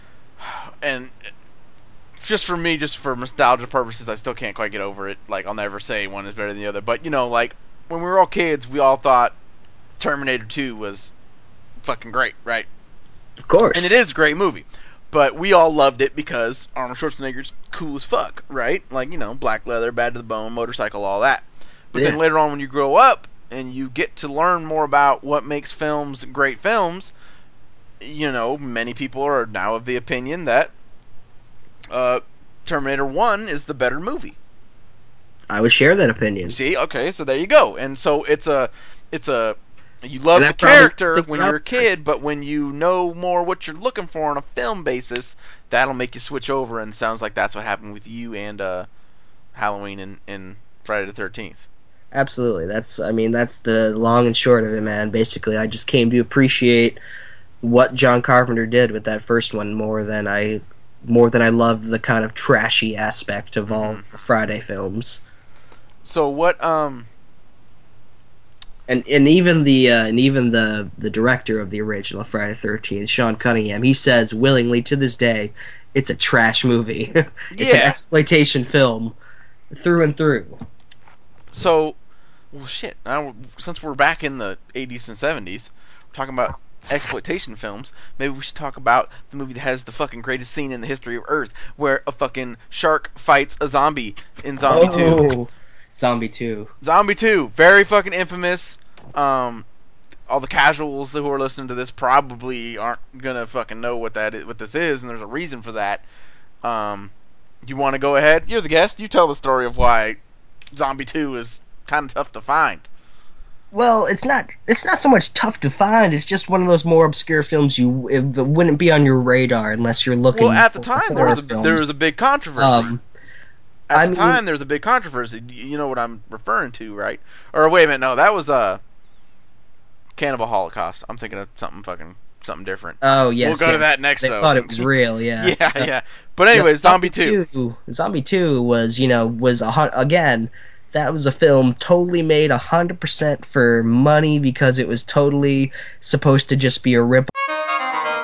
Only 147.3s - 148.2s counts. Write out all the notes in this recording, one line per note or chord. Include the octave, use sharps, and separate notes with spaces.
C#5
D#4
C#5 F5 D#6
C4
D#3 B3
A#3 D#5